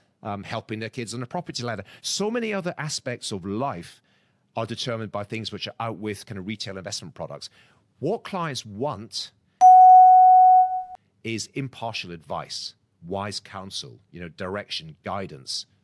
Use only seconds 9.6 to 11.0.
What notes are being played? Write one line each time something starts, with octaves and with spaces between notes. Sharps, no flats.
F#5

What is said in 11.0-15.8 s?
is impartial advice, wise counsel, you know, direction, guidance,